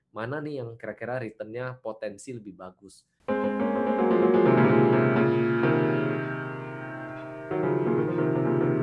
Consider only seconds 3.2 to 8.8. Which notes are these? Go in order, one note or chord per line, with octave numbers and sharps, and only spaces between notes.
G#3 C4
G#3 C4
A#3 C#4
G#3 C4
G#3 C4
F#3 A#3
F3 G#3
F#3 A#3
F3 G#3
C3 D#3
A#2 C#3
C3
A#2 C#3
C3
A#2 C#3
C3 D#3
D#3 F#3
C#3 F3
A#2 C#3
D#3
F3
C3 D#3
C3
A#2 C#3
C3 D#3